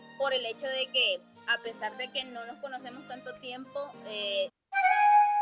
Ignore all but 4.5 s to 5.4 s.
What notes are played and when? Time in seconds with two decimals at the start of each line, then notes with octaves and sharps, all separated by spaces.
4.73 G5
4.82 F#5
4.90 G#5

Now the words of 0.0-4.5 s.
por el hecho de que a pesar de que no nos conocemos tanto tiempo, eh,